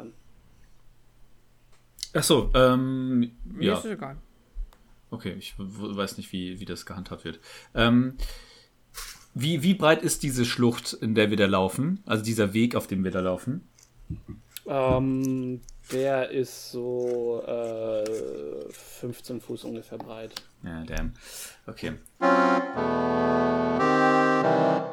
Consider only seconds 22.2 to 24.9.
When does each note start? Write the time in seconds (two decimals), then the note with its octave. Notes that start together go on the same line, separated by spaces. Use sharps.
22.21 F#3 C4 C#4 F4
22.75 E2 B2 A3 B3
23.79 D#3 C4 G4
24.42 C3 D#3 E3 G3